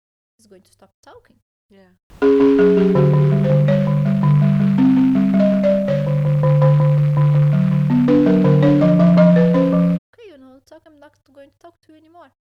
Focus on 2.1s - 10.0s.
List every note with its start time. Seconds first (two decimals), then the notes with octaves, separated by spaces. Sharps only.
2.22 C#4 G#4
2.40 C#4 G#4
2.59 F#3 G#4
2.77 F#3 G4
2.95 D3 F#4
3.13 D3
3.20 G4
3.32 G3
3.44 C5
3.50 D3
3.68 G3 C#5
3.87 D3
4.05 G3
4.24 D3
4.42 G3
4.60 G3
4.78 C4
4.97 C4
5.15 G3
5.34 G3
5.40 D#5
5.52 G3
5.64 D5
5.69 G3
5.88 D3 C#5
6.07 D3
6.25 D3
6.43 D3
6.61 D3 C5
6.80 D3
6.98 D3
7.17 D3
7.35 D3
7.53 F#3
7.71 D3
7.90 B3
8.08 D4 B4
8.26 F#3 A#4
8.44 D3 A#4
8.63 D4 C#5
8.81 F3 D#5
8.99 F3 E5
9.17 F3 D#5
9.36 F3 B4
9.54 C#4 C5
9.73 F3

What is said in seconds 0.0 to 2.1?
is going to stop talking Yeah.